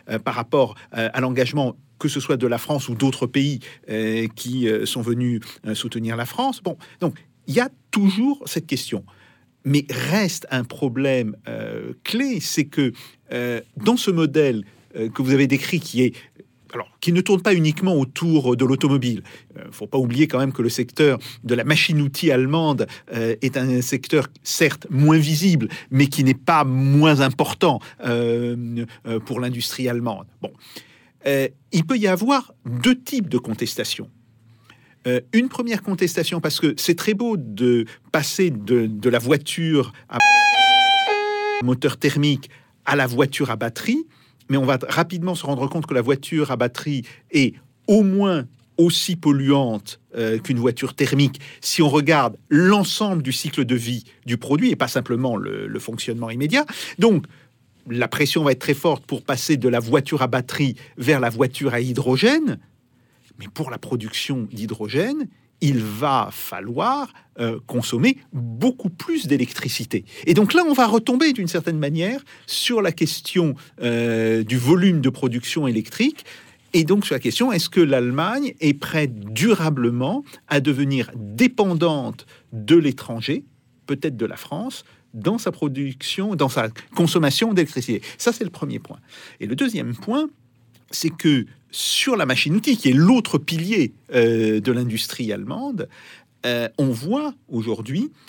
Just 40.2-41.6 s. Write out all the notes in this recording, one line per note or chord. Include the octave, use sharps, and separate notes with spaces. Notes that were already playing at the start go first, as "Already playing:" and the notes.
Already playing: G#5
G5
G#4